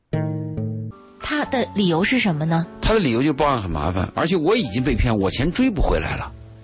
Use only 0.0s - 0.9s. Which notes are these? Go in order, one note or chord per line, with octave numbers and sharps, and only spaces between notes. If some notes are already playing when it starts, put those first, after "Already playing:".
A2 D#3
A2